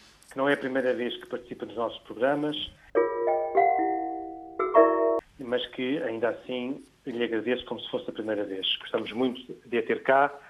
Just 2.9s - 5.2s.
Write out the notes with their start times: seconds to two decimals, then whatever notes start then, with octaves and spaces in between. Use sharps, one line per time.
2.95 F4 G#4 A#4 C#5
3.27 D#5 G5
3.55 G4 F5 F#5
3.79 E4
4.59 F#4 G#4 E6
4.74 E4 A#4 D5 E5 A#5 C#6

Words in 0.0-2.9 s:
que não é a primeira vez que participa nos nossos programas,